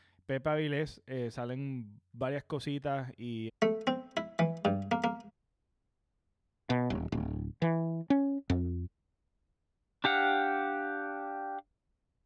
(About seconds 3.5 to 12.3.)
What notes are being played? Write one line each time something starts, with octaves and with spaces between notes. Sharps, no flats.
A3
C4
E4
E3
G2
A#3
A#3
B2
D#1
D1
E3
C#4
F2
D4 G4 F5 F#5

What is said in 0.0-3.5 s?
Pepe Avilés eh, salen varias cositas y